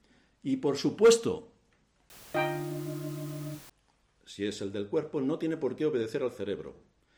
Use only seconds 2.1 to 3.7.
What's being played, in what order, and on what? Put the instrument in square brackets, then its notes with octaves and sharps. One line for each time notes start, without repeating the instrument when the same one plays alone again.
[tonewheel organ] D3 D#4 [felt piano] F4 [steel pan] D#5 G5 A#5